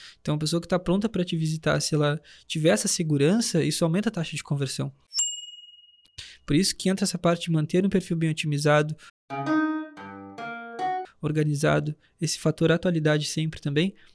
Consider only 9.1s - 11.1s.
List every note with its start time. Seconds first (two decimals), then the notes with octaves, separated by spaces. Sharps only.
9.30 C#3
9.46 D#4
9.97 G2
10.38 A#3
10.79 F#4